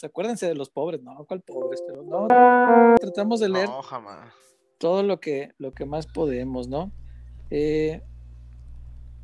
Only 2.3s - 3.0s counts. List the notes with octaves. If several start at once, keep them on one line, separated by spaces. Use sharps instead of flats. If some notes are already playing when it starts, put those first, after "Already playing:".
Already playing: B3
A#3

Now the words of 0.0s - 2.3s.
acuérdense de los pobres. No, ¿cuál pobres? Pero no,